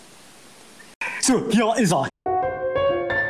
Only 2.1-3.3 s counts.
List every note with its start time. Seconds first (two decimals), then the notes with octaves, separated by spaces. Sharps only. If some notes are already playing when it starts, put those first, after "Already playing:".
2.26 F#4
2.42 C5
2.76 C#5
2.89 F4
3.10 A6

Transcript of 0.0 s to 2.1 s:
So, hier ist er.